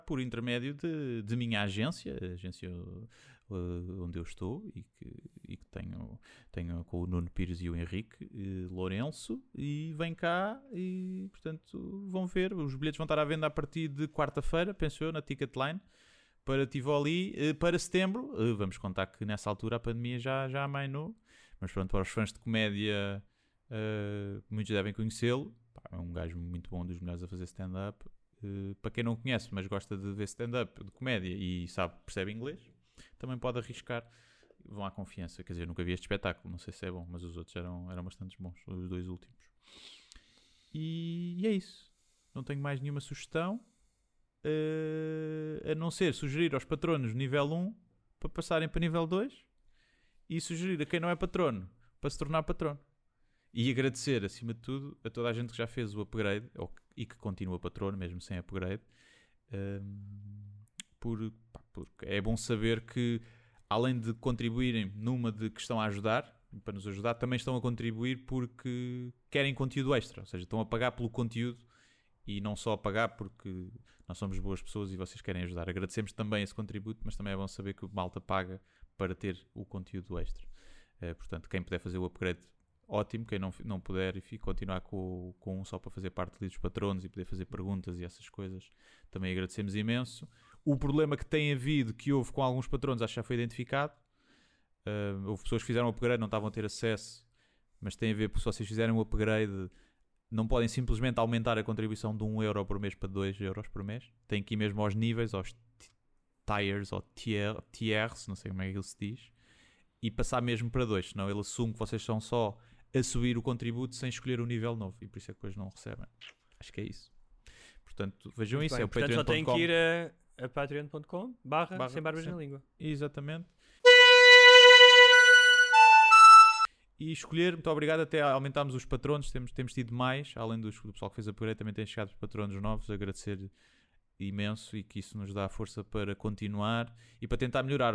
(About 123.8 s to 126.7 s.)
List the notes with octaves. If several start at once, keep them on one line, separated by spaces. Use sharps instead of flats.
B4
F#6
A5
E6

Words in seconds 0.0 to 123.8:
por intermédio de, de minha agência, a agência uh, onde eu estou e que, e que tenho, tenho com o Nuno Pires e o Henrique uh, Lourenço, e vem cá e, portanto, vão ver. Os bilhetes vão estar à venda a partir de quarta-feira, penso eu, na Ticketline para Tivoli uh, para setembro. Vamos contar que nessa altura a pandemia já, já amainou, mas pronto, para os fãs de comédia, uh, muitos devem conhecê-lo. É um gajo muito bom, dos melhores a fazer stand-up. Uh, para quem não conhece, mas gosta de ver stand-up de comédia e sabe, percebe inglês, também pode arriscar. Vão à confiança, quer dizer, nunca vi este espetáculo, não sei se é bom, mas os outros eram, eram bastante bons, os dois últimos. E, e é isso. Não tenho mais nenhuma sugestão. Uh, a não ser sugerir aos patronos nível 1 para passarem para nível 2 e sugerir a quem não é patrono para se tornar patrono. E agradecer, acima de tudo, a toda a gente que já fez o upgrade ou e que continua patrono, mesmo sem upgrade. um, por, pá, porque é bom saber que, além de contribuírem numa de que estão a ajudar, para nos ajudar, também estão a contribuir porque querem conteúdo extra, ou seja, estão a pagar pelo conteúdo e não só a pagar porque nós somos boas pessoas e vocês querem ajudar. Agradecemos também esse contributo, mas também é bom saber que o Malta paga para ter o conteúdo extra. Eh, portanto, quem puder fazer o upgrade, ótimo. Quem não, não puder e continuar com, com um só para fazer parte dos patronos e poder fazer perguntas e essas coisas, também agradecemos imenso. O problema que tem havido, que houve com alguns patronos, acho que já foi identificado. Eh, houve pessoas que fizeram o upgrade, não estavam a ter acesso, mas tem a ver, porque se vocês fizerem o upgrade, não podem simplesmente aumentar a contribuição de 1 euro por mês para 2 euros por mês. Tem que ir mesmo aos níveis, aos tiers ou tier, tiers, não sei como é que ele se diz, e passar mesmo para 2, senão ele assume que vocês estão só a subir o contributo sem escolher o nível novo e por isso é que depois não recebem. Acho que é isso. Portanto, vejam Muito isso, bem. é o Portanto, só tem patreon.com. que ir a, a patreon.com barra Barra sem barbas na língua. Exatamente.